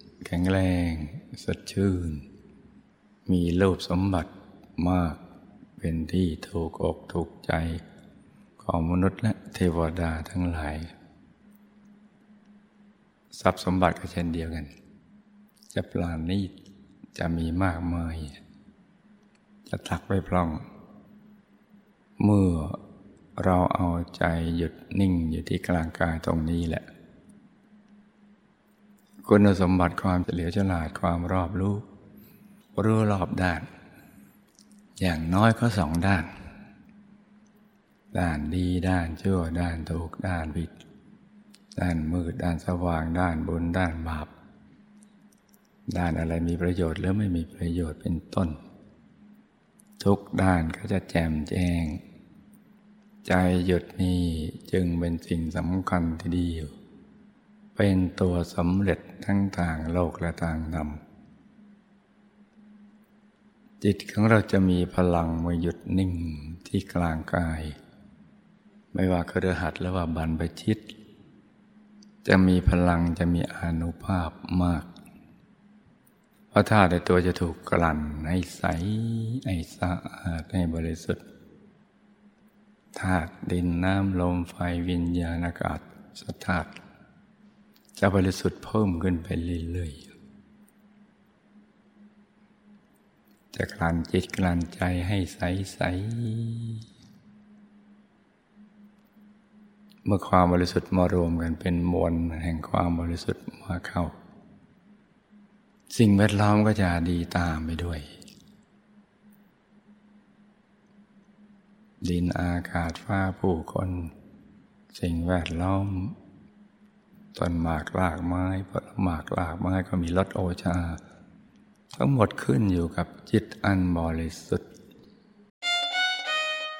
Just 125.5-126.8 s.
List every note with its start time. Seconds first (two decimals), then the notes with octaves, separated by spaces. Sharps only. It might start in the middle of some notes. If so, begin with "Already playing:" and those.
125.63 F5
125.92 F#5
126.27 D#5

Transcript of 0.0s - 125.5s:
แข็งแรงสดชื่นมีรูปสมบัติมากเป็นที่ถูกอกถูกใจของมนุษย์และเทวดาทั้งหลายทรัพย์สมบัติก็เช่นเดียวกันจะปราณีตจะมีมากมายจะตักไว้พร่องเมื่อเราเอาใจหยุดนิ่งอยู่ที่กลางกายตรงนี้แหละคุณสมบัติความเฉลียวฉลาดความรอบรู้รู้รอบด้านอย่างน้อยก็สองด้านด้านดีด้านชั่วด้านถูกด้านผิดด้านมืดด้านสว่าง ด้านบุญด้านบาปด้านอะไรมีประโยชน์หรือไม่มีประโยชน์เป็นต้นทุกด้านก็จะแจ่มแจ้งใจหยุดนี้จึงเป็นสิ่งสำคัญที่ดีอยู่เป็นตัวสำเร็จทั้งทางโลกและทางธรรมจิตของเราจะมีพลังมาหยุดนิ่งที่กลางกายไม่ว่าครือหัดหรือว่าบรรพชิตจะมีพลังจะมีอนุภาพมากเพราะธาตุในตัวจะถูกกลั่นให้ใสให้สะอาดให้บริสุทธิ์ธาตุดินน้ำลมไฟวิญญาณอากาศสธาตุจะบริสุทธิ์เพิ่มขึ้นไปเรื่อยๆ จะกลั่นจิตกลั่นใจให้ใสใสเมื่อความบริสุทธิ์มารวมกันเป็นมวลแห่งความบริสุทธิ์มาเข้าสิ่งแวดล้อมก็จะดีตามไปด้วยดินอากาศฟ้าผู้คนสิ่งแวดล้อมต้นหมากลากไม้ผลหมากลากไม้ก็มีรสโอชาทั้งหมดขึ้นอยู่กับจิตอันบริสุทธิ์